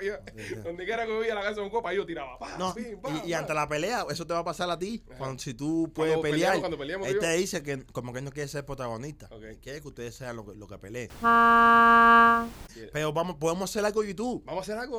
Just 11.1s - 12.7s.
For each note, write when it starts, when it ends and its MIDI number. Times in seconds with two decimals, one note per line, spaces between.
11.24 12.47 58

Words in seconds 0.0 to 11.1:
yo- donde quiera que veía la cabeza Bonco, para yo tiraba. Pa, No, pim, pa, y, ante la pelea, eso te va a pasar a ti. Cuando, si tú puedes Cuando pelear, peleamos, cuando él yo- te dice que como que él no quiere ser protagonista. Ok. Él Quiere que ustedes sean lo que, lo que peleen.